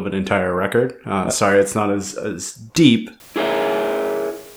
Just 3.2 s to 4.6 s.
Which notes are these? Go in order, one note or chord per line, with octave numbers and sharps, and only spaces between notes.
E4 G#4 A#4 C#5 E5